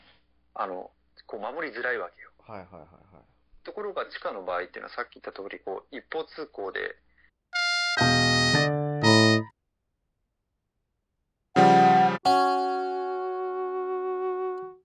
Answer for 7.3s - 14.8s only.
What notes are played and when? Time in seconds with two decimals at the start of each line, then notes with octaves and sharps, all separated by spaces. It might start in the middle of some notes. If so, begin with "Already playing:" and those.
7.54 F5
7.97 E1 D#5 F5 G6
8.53 D3 D5 A6
9.03 A2 D#5 A#5 B5
11.56 C#3 F3 G3 F#5
12.25 C#4 F#4 F#5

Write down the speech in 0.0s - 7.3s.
あの、こう守りづらいわけよ。はいはいはいはい。ところが地下の場合っていうのはさっき言った通り、こう、一方通行で、